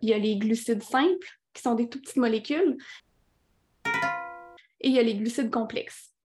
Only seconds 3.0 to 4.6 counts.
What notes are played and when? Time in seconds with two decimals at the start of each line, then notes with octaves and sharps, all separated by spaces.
3.85 A#4
3.94 B4
4.02 F4